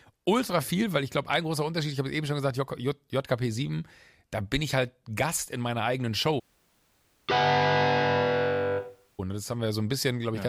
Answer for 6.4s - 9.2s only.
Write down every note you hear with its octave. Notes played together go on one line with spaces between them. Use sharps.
G4 B4 F#5